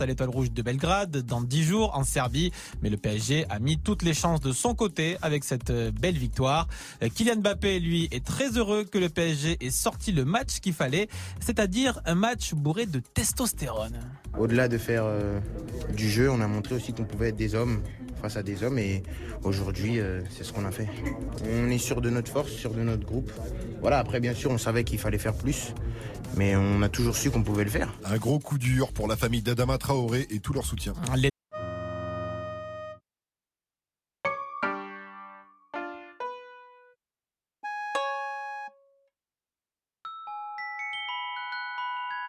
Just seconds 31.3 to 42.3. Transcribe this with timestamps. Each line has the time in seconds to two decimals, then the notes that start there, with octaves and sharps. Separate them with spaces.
31.53 F2 A2 D#5
34.25 C#5 C#6 D6 C#7
34.63 G3 D4 G4 F6 D7
35.74 D4 F4
36.20 B4
37.64 G#5
37.95 C#5
40.05 E6
40.27 G#5
40.58 B6
40.79 C#7
40.93 G7
41.09 B5
41.36 F#6
41.52 F#6
41.78 B5
41.97 F7
42.11 G#6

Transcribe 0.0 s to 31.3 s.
à l'Étoile Rouge de Belgrade dans 10 jours en Serbie. Mais le PSG a mis toutes les chances de son côté avec cette belle victoire. Kylian Mbappé, lui, est très heureux que le PSG ait sorti le match qu'il fallait, c'est-à-dire un match bourré de testostérone. Au-delà de faire euh, du jeu, on a montré aussi qu'on pouvait être des hommes face à des hommes et aujourd'hui euh, c'est ce qu'on a fait. On est sûr de notre force, sûr de notre groupe. Voilà, après bien sûr on savait qu'il fallait faire plus, mais on a toujours su qu'on pouvait le faire. Un gros coup dur pour la famille d'Adama Traoré et tout leur soutien. Les